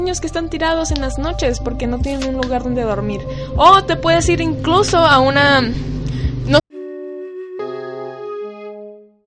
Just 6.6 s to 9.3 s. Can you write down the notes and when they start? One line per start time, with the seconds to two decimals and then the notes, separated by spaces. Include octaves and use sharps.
6.72 D4 F#4
7.59 C3 G#4
8.43 G#3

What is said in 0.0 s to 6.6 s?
niños que están tirados en las noches porque no tienen un lugar donde dormir. O te puedes ir incluso a una, no